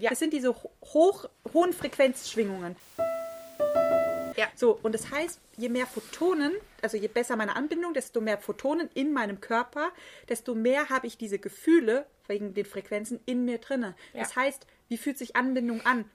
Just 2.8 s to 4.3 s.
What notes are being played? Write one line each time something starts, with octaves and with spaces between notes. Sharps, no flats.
E5
D5
E5
E5